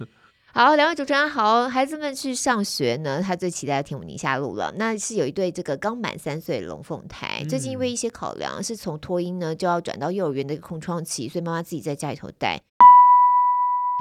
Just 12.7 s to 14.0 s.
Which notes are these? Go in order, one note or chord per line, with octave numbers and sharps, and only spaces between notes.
B5